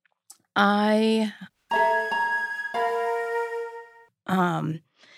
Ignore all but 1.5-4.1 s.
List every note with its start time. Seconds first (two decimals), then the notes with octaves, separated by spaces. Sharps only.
1.71 A4 E5 A#5 G#6
2.11 A#5
2.74 A#4 F5 B5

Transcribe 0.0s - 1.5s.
I